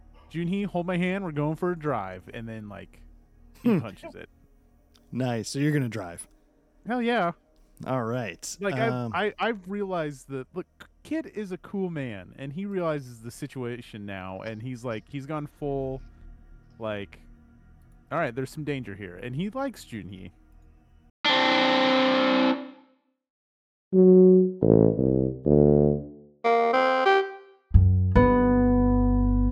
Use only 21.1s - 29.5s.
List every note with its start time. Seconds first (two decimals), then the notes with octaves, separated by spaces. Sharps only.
21.25 C4 D4
23.93 F#3
24.62 A1
24.98 C2
25.45 D2
26.44 A#3
26.73 C4
27.05 G4
27.74 F#2
28.15 G1 B3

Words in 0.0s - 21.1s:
Juhi, hold my hand. We're going for a drive, and then like he punches it. Nice. So you're gonna drive. Hell yeah! All right. Like Um, I've, I, I've realized that look, kid is a cool man, and he realizes the situation now, and he's like, he's gone full, like, all right, there's some danger here, and he likes Juhi.